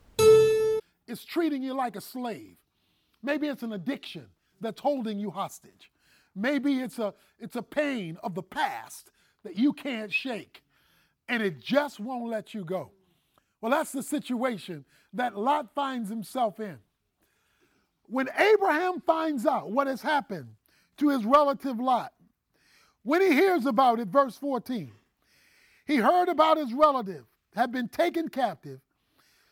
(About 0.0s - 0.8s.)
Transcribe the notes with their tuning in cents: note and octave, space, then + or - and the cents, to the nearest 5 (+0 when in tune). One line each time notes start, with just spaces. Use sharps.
A4 -10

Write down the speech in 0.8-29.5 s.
It's treating you like a slave. Maybe it's an addiction that's holding you hostage. Maybe it's a, it's a pain of the past that you can't shake and it just won't let you go. Well, that's the situation that Lot finds himself in. When Abraham finds out what has happened to his relative Lot, when he hears about it, verse 14, he heard about his relative had been taken captive